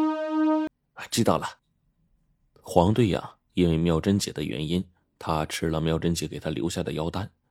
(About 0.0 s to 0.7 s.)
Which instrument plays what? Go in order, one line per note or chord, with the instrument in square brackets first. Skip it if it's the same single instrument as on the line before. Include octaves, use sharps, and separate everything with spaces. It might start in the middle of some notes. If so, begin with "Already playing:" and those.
Already playing: [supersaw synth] D#4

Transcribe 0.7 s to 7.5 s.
知道了，黄队呀，因为妙珍姐的原因。他吃了妙珍姐给他留下的妖丹，